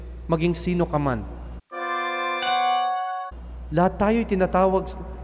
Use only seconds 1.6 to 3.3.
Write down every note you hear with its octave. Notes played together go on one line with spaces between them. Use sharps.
B3 F4 C5 D5 D6
C#5 F#5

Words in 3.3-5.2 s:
Lahat tayo tinatawag